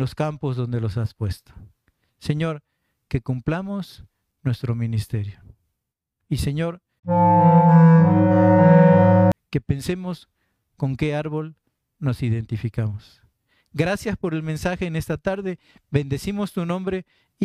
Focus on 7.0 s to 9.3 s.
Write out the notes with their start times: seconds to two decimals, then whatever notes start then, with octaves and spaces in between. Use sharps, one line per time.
7.06 G#2 F3
7.37 E3
7.66 E3
7.97 G#2 F#3
8.27 G#2
8.57 E3
8.87 G#2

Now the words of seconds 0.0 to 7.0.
los campos donde los has puesto. Señor, que cumplamos nuestro ministerio. Y Señor,